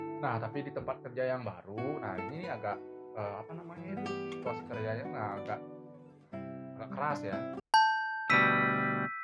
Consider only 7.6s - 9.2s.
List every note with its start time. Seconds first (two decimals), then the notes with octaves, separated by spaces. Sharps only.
7.74 A5 G6
8.30 D2 B2 G3 E6 B6 D#7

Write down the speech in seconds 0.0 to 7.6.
Nah tapi di tempat kerja yang baru nah ini agak eh, apa namanya itu situasi kerjanya nah, agak agak keras ya.